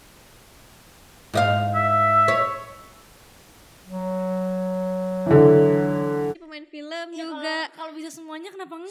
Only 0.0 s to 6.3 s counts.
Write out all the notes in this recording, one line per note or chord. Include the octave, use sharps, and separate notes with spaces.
G#2 D#5 F5
E5
C#5
F#3
D3 E3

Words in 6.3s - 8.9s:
Pemain film Ya, juga. kalau- bisa semuanya kenapa enggak?